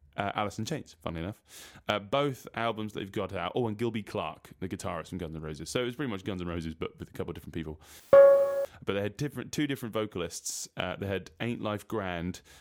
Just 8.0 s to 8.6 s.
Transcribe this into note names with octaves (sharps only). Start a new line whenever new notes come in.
C#5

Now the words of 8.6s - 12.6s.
But they had different, two different vocalists. Uh, they had Ain't Life Grand.